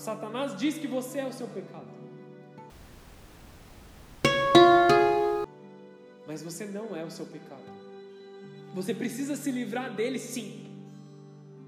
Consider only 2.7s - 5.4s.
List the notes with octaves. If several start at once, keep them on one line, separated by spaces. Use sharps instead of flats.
C#5
F4
G#4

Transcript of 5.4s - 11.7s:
mas você não é o seu pecado. Você precisa se livrar dele, sim.